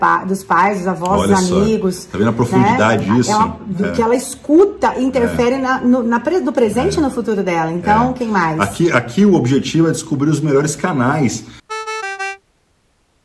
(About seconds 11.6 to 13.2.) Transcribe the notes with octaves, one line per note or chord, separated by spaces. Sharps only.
A4
A4
G4
G4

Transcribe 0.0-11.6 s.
dos pais, dos avós, Olha dos amigos? Só. Tá vendo a profundidade né? disso? Ela, é. que ela escuta interfere é. na, no, na, no presente e no futuro dela. Então, é. quem mais? Aqui, aqui o objetivo é descobrir os melhores canais